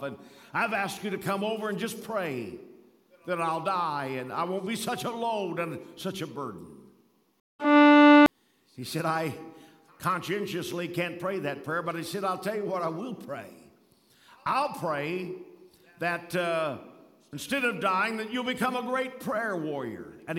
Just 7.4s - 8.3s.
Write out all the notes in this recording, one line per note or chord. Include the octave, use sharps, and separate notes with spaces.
D4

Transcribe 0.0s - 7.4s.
And I've asked you to come over and just pray that I'll die and I won't be such a load and such a burden.